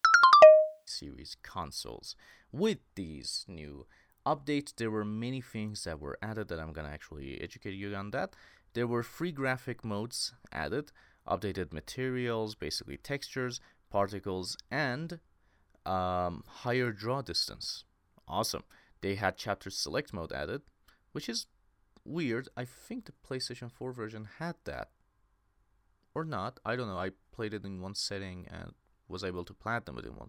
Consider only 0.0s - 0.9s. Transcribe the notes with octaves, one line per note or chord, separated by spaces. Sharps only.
E6
F6
C6
D6
D#5